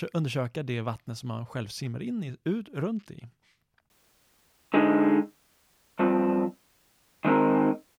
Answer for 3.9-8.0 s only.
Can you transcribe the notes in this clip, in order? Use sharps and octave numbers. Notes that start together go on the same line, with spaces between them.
D3 G#3 D#4
G2 F3 C4
D#3 G#3 C4 D#4 A#4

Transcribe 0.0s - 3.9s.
undersöka det vattnet som man själv simmar in i, ut, runt i.